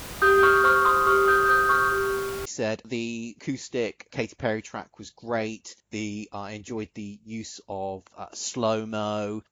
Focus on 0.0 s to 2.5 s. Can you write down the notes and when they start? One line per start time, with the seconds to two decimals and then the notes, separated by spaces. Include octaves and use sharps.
0.22 G4 D#6 G6
0.43 C#6 F6
0.64 C5 C#6 F6
0.85 C6 D#6
1.06 G4 C#6 F6
1.27 D#6 G6
1.48 C5 D#6 G6
1.69 C#6 F6
1.91 G4